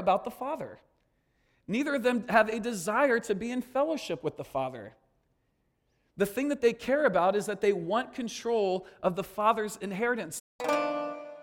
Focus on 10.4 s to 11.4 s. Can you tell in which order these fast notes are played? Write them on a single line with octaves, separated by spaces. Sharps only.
B3 D#3 D4 F3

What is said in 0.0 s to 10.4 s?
about the Father. Neither of them have a desire to be in fellowship with the Father. The thing that they care about is that they want control of the Father's inheritance.